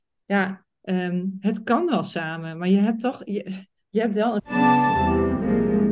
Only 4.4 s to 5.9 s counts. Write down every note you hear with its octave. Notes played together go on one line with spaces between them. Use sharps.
C#3 F#3 B3 D4 A5
E2 C3 E3 G3
C2 A#2 F3 G#3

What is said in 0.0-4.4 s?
ja, um, het kan wel samen, maar je hebt toch, je, je hebt wel een